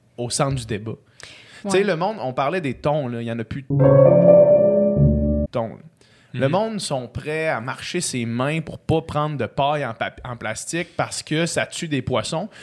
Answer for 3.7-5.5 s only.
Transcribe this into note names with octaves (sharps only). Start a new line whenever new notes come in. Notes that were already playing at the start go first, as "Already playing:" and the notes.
Already playing: C#3
C5
C#5
F3 D5
D5
G#3
D2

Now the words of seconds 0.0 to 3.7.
au centre du débat? Tu sais, le monde, on parlait des thons, là, il n'y en a plus de